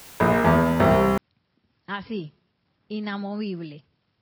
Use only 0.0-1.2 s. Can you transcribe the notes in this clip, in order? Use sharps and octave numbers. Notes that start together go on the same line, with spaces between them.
A#1
E2
C2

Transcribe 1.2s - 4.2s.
Así, inamovible.